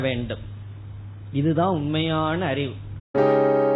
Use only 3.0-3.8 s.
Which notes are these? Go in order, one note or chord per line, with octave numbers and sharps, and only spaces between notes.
C#3 G#3 C#4 D#4 G4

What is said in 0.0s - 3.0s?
வேண்டும். இதுதான் உண்மையான அறிவு.